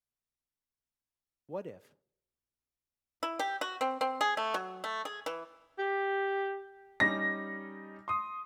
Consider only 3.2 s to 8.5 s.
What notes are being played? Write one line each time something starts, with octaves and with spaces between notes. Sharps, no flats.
E4
G4
F#4
C4
C4
G#4
A3
F#3
A3
G#4
E3
G4
G3 C#4 D#4 A#6
C6 D#6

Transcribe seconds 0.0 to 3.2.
What if?